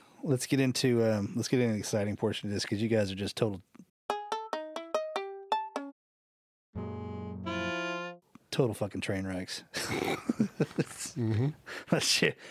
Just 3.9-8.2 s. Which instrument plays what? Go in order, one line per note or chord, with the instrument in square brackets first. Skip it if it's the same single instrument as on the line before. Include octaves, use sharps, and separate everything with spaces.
[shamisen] G#4
A4
D#4
E4
D#5
G4
A5
C#4
[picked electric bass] F#2 A#2 F#3 [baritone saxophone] G#3
[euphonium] F3 [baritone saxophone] E4 [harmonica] F4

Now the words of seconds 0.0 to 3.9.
let's get into um, let's get into the exciting portion of this because you guys are just total